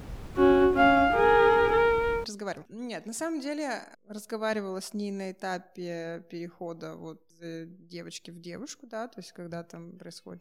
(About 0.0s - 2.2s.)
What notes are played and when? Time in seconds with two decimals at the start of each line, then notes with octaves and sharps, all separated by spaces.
0.36 C#4 F#4
0.75 C#4 F5
1.13 G#4 A#4
1.73 A#4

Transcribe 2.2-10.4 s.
разговариваю. Нет, на самом деле разговаривала с ней на этапе перехода вот из девочки в девушку, да, то есть когда там происходит,